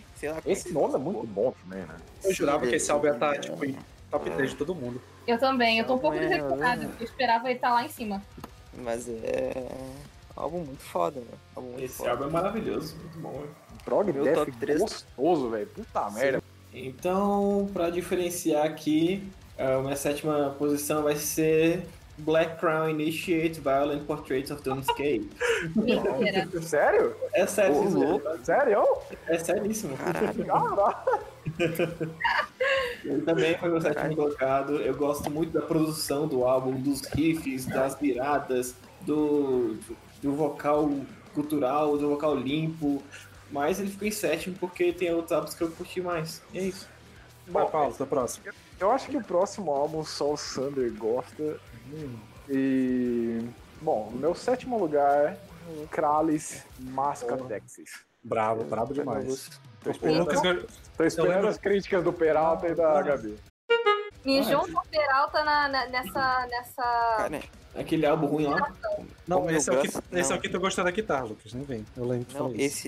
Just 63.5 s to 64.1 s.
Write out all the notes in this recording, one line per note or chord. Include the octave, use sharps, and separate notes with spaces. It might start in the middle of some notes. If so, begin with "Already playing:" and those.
A#4
G#4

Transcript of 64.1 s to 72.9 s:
Me Ah, junta o Peralta na, na- nessa. nessa... Cara, Aquele álbum ruim lá. não, esse é, o que, esse é não. o que tu gostou da guitarra, Lucas. Nem vem. Eu lembro que não, falei isso.